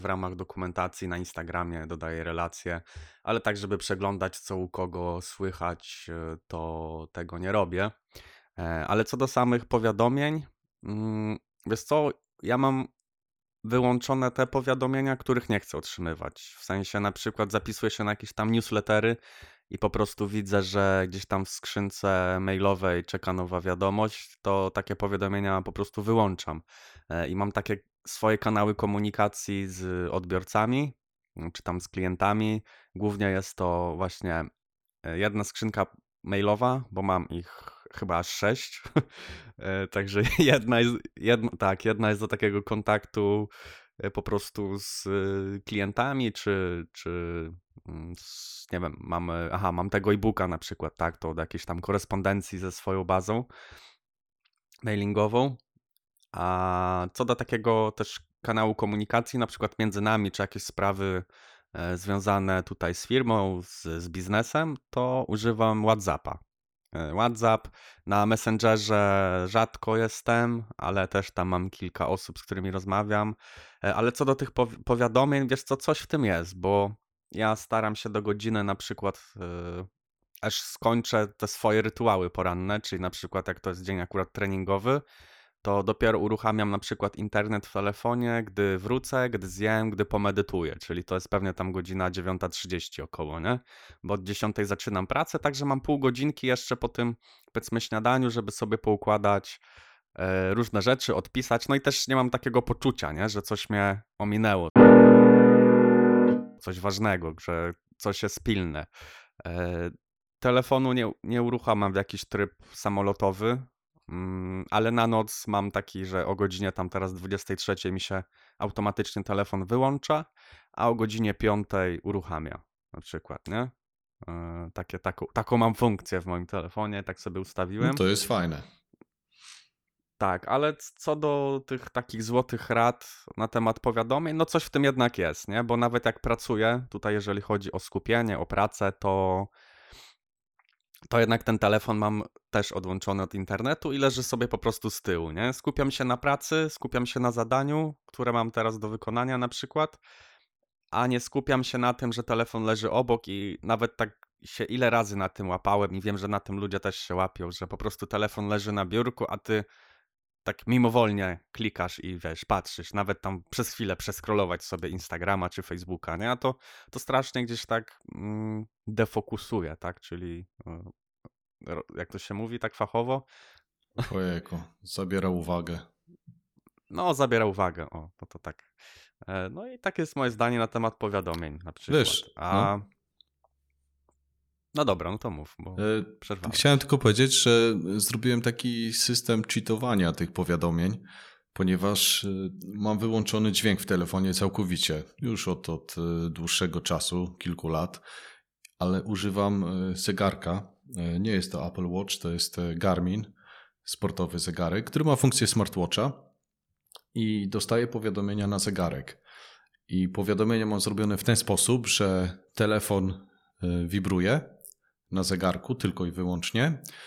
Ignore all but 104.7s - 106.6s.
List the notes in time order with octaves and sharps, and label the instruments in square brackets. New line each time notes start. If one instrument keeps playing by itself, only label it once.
[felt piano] B2 G#3 B3 D4 A#4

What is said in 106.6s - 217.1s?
coś ważnego, że coś jest pilne. E, telefonu nie, nie uruchamiam w jakiś tryb samolotowy, ale na noc mam taki, że o godzinie tam teraz 23 mi się automatycznie telefon wyłącza, a o godzinie 5 uruchamia na przykład, nie? E, Takie, taką, taką mam funkcję w moim telefonie, tak sobie ustawiłem. No to jest fajne. Tak, ale co do tych takich złotych rad na temat powiadomień, no coś w tym jednak jest, nie? Bo nawet jak pracuję, tutaj jeżeli chodzi o skupienie, o pracę, to to jednak ten telefon mam też odłączony od internetu i leży sobie po prostu z tyłu, nie? Skupiam się na pracy, skupiam się na zadaniu, które mam teraz do wykonania na przykład, a nie skupiam się na tym, że telefon leży obok i nawet tak się ile razy na tym łapałem i wiem, że na tym ludzie też się łapią, że po prostu telefon leży na biurku, a ty tak mimowolnie klikasz i wiesz, patrzysz, nawet tam przez chwilę przeskrolować sobie Instagrama czy Facebooka, nie? A to, to strasznie gdzieś tak mm, defokusuje, tak? Czyli ro- jak to się mówi tak fachowo? Ojejku, zabiera uwagę. No, zabiera uwagę, o, to to tak. E, No i tak jest moje zdanie na temat powiadomień na przykład. Wiesz, A... No dobra, no to mów, bo E, przerwałem. Chciałem tylko powiedzieć, że zrobiłem taki system cheatowania tych powiadomień, ponieważ e, mam wyłączony dźwięk w telefonie całkowicie, już od, od e, dłuższego czasu, kilku lat, ale używam zegarka. Nie jest to Apple Watch, to jest Garmin, sportowy zegarek, który ma funkcję smartwatcha i dostaję powiadomienia na zegarek. I powiadomienia mam zrobione w ten sposób, że telefon wibruje na zegarku tylko i wyłącznie.